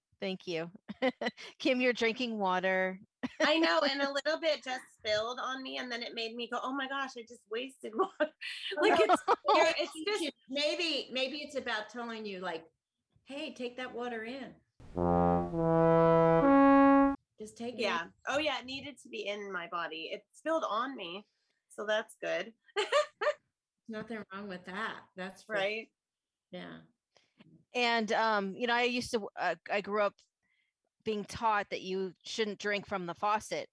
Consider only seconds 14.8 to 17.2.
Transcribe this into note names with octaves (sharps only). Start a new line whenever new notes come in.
F2
E3
C#4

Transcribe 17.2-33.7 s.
Just take it. Yeah. Oh yeah, it needed to be in my body. It spilled on me. So that's good. Nothing wrong with that. That's for, right. Yeah. And um, you know, I used to uh, I grew up being taught that you shouldn't drink from the faucet.